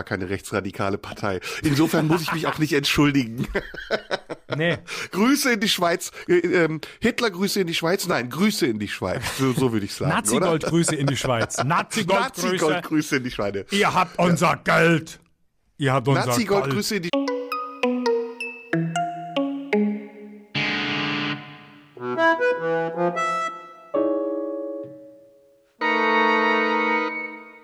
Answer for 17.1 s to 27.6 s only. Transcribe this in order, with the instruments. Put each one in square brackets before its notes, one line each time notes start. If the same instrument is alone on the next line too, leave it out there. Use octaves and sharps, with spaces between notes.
[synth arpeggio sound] C#4
B4
D#6
B3
A#4
E7
E3
F5
C#4
G#3
[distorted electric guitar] D3 G#3
[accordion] B2
E4
B4
E3
F3
E5
[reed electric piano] D#4 E4 G#4 C#5 D5
[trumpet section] A3 [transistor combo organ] D#4 A#4 B4 [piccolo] A#5 [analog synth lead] C#7